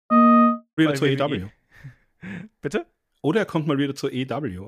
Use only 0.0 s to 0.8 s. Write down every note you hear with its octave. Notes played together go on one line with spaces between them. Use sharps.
A#3 D#5